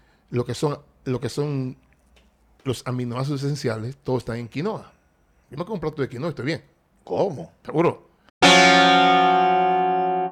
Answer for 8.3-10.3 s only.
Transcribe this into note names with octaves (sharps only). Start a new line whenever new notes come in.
F3 F#3 C#4